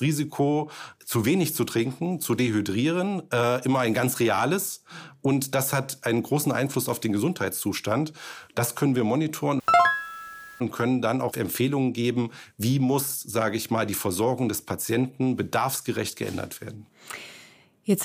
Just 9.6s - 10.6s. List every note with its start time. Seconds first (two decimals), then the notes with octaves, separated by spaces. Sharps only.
9.68 E6
9.74 F5
9.79 C6
9.85 G#6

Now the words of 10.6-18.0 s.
und können dann auch Empfehlungen geben, wie muss, sage ich mal, die Versorgung des Patienten bedarfsgerecht geändert werden. Jetzt